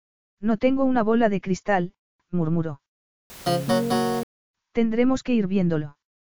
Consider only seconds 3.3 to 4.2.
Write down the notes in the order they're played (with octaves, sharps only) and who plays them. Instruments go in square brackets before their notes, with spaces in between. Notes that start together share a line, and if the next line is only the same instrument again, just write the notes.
[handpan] C#3 [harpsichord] F3
[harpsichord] F#3 [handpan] A#3
[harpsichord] F#3 [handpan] A#3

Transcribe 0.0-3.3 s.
No tengo una bola de cristal, murmuró.